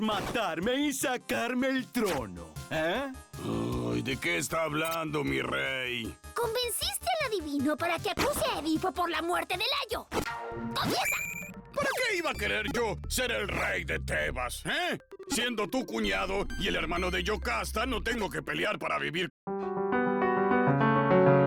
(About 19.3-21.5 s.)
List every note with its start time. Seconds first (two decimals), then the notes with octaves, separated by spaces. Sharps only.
19.47 G3
19.63 F#4
19.77 G3
19.92 B3
20.06 G3
20.22 F#4
20.37 G3
20.51 B3
20.67 C#3
20.81 A3
20.95 C#4
21.11 F#3
21.26 C#3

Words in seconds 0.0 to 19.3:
matarme y sacarme el trono? ¿Eh? Ay, ¿de qué está hablando, mi rey? Convenciste al adivino para que acuse a Edipo por la muerte de Layo. ¡Confiesa! ¿Para qué iba a querer yo ser el rey de Tebas, eh? Siendo tu cuñado y el hermano de Yocasta, no tengo que pelear para vivir